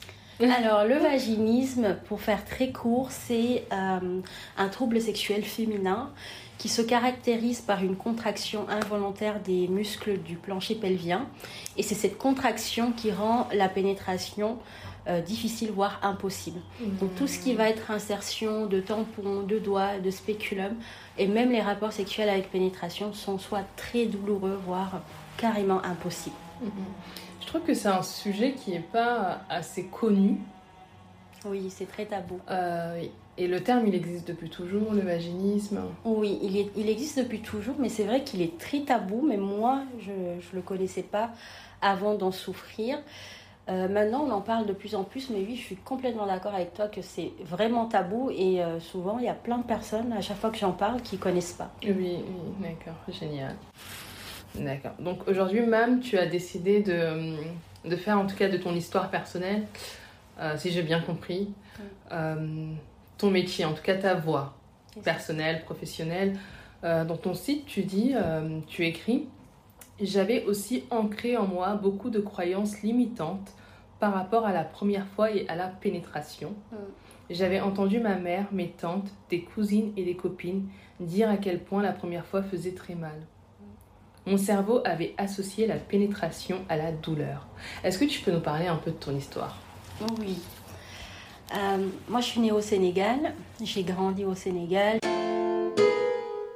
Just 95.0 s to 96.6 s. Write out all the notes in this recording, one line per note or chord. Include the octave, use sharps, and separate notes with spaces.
F2 A3 F4
G#4 A#4 B4